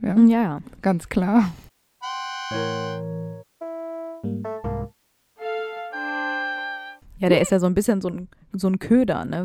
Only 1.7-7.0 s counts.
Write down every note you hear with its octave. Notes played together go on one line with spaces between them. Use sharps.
F#5 G5 C6
A2 E3 A#4 C#5
E4
G#2 G3 A#3
A3 A5
C2 G#2 A#3
A4 F5
D4 C5 G5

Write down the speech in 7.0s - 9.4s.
Ja, der ist ja so ein bisschen so ein, so ein Köder, ne?